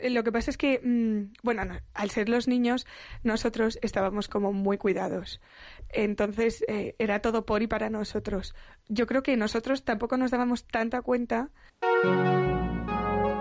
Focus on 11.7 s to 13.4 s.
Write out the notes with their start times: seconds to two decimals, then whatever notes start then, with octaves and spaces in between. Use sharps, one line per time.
11.82 F#4 A#4
12.03 C#3 F#3 F#4
12.25 F#4
12.46 A#1
12.88 G#2 F#3 G#4
13.24 C#5